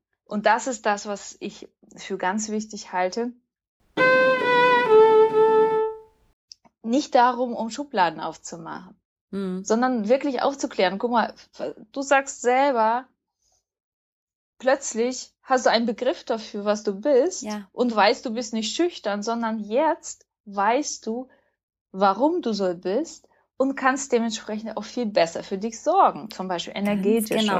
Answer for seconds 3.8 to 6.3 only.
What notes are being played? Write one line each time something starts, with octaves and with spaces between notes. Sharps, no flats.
C5
B4
A4
A4